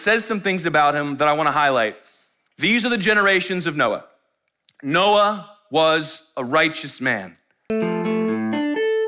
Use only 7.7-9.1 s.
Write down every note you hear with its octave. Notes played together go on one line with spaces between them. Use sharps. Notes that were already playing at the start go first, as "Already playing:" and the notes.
Already playing: A3
F3
A3
A2
D4
A4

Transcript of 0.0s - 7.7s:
says some things about him that I want to highlight. These are the generations of Noah. Noah was a righteous man,